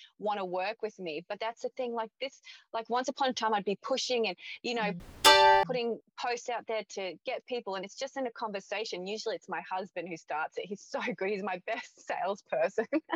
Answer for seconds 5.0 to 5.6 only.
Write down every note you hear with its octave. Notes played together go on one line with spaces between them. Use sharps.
G4 D5 A5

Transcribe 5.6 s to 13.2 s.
putting posts out there to get people. And it's just in a conversation. Usually it's my husband who starts it. He's so good. He's my best salesperson.